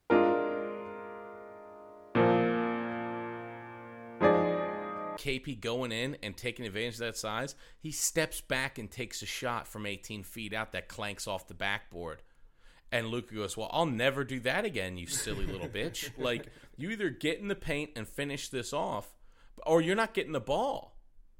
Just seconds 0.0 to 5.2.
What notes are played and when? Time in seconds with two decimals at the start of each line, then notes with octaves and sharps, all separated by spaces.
0.10 G#3 D4 F4 A#4
2.15 A#2 F3 A#3
4.21 F3 G#3 D#4 G#4 D5